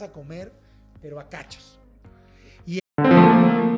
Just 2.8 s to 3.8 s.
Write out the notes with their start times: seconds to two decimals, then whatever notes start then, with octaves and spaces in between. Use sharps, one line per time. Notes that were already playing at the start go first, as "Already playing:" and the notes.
2.98 D3
3.04 C4
3.11 F3
3.17 A3
3.23 A#3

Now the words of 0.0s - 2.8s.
a comer, pero a cachos. Y